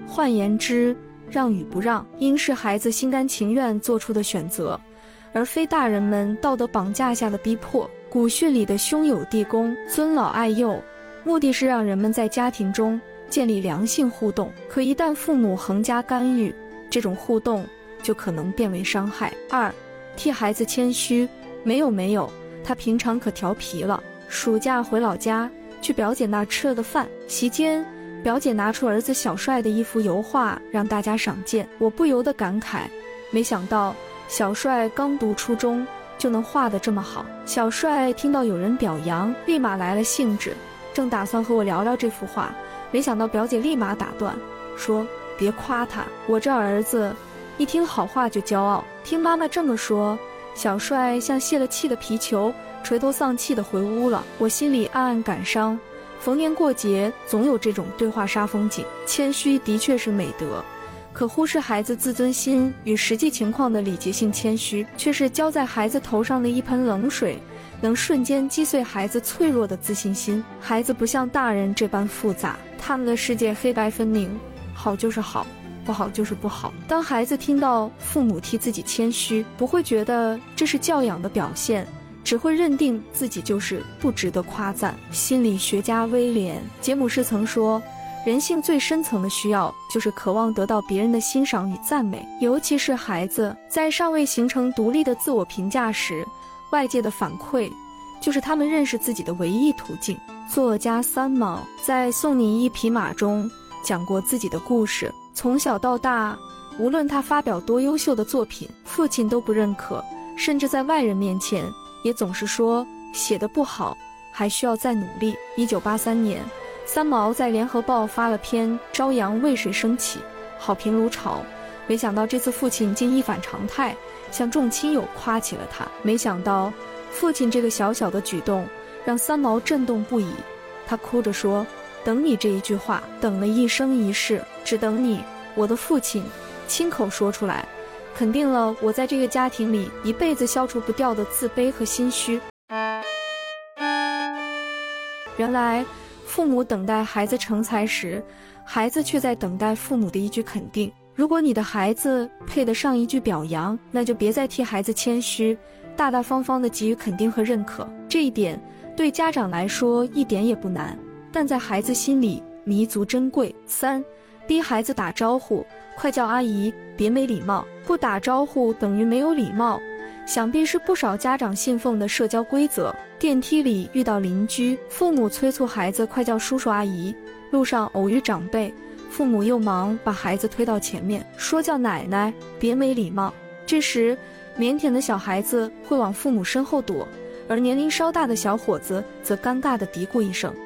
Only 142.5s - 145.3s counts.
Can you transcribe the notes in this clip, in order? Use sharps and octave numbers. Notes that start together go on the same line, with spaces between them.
A3
D#5
D4 G#5
D5